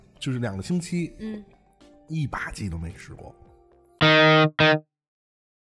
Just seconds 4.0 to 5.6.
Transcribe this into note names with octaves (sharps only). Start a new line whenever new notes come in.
D#3
D#3